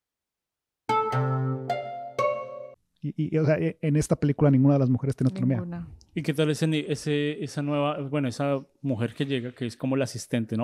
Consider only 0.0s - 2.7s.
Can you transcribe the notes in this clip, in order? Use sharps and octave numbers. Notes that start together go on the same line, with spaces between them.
A4
C3
F5
C#5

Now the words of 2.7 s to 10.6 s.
Y, y, o sea, en esta película ninguna de las mujeres tiene autonomía. Ninguna. ¿Y qué tal ese, ese, esa nueva, bueno, esa mujer que llega, que es como la asistente, ¿no?